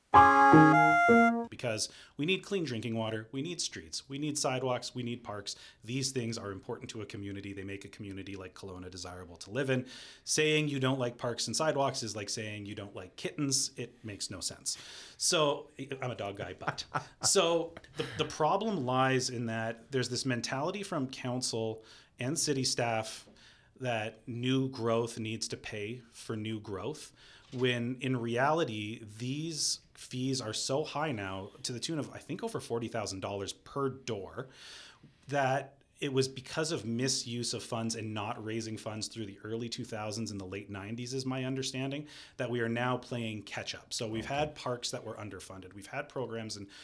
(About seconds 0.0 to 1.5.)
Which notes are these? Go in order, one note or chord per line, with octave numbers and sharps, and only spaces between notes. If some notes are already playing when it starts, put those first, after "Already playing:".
C#4 G#4 G#5 C6 D6
D#3 G#5
F5
A#3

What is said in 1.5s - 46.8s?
Because we need clean drinking water we need streets we need sidewalks we need parks. These things are important to a community. They make a community like Kelowna desirable to live in. Saying you don't like parks and sidewalks is like saying you don't like kittens. It makes no sense. So I'm a dog guy but so the, the problem lies in that there's this mentality from council and city staff that new growth needs to pay for new growth when in reality these fees are so high now to the tune of i think over $40000 per door that it was because of misuse of funds and not raising funds through the early 2000s and the late 90s is my understanding that we are now playing catch up so we've okay. had parks that were underfunded we've had programs and,